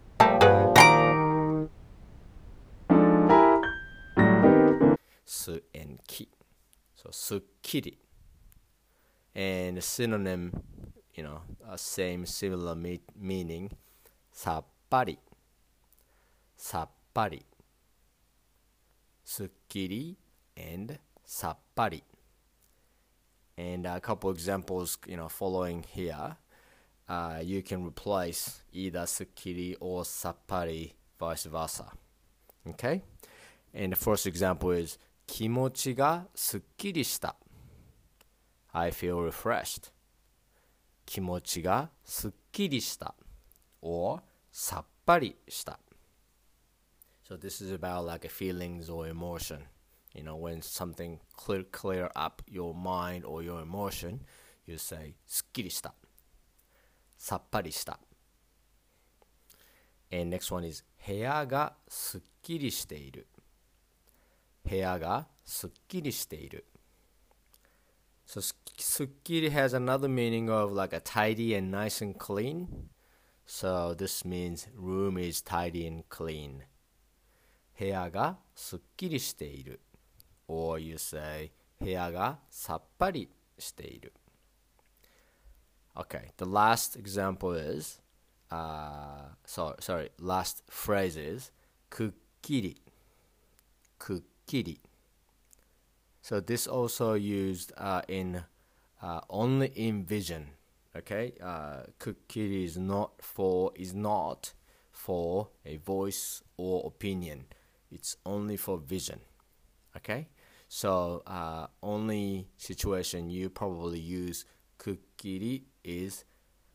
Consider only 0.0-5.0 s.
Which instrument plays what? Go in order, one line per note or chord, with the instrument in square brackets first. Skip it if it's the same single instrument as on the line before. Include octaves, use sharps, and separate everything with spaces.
[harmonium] A#2 F3 [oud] G3 [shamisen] A3 A#4 A5
[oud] G2 [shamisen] G#4 B4 F#5
[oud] D#3 [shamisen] F#4 [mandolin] A#5 C6 D6
[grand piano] F3 G#3 D4 D#4 A4
E4 G4 A#4 G#5 A#5 B5
G6
A2 F#3 G3 A#6
D#3 B3 C4 D#4 G4 A#4
D3 E3 A#3 C4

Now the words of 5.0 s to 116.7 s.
su and ki. So sukiri. And synonym, you know, same similar me- meaning, sappari. Sappari. Sukiri and sappari. And a couple examples, you know, following here Uh, you can replace either すっきり or さっぱり vice versa. Okay? And the first example is 気持ちがすっきりした。I feel refreshed. 気持ちがすっきりした。or さっぱりした。So this is about like a feelings or emotion. You know, when something clear clear up your mind or your emotion, you say すっきりした。さっぱりした。And next one is 部屋がすっきりしている。部屋がすっきりしている。So すっきり has another meaning of like a tidy and nice and clean. So this means room is tidy and clean. 部屋がすっきりしている。Or you say 部屋がさっぱり している。Okay, the last example is, uh, so, sorry, last phrase is kukiri. Kukiri. So this also used uh, in uh, only in vision. Okay, uh, is not for is not for a voice or opinion. It's only for vision. Okay, so uh, only situation you probably use くっきり is